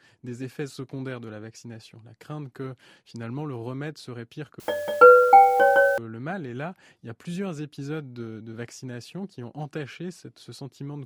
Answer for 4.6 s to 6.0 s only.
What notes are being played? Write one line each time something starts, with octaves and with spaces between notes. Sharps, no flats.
D5
D5
B4
G5
C#5
C#5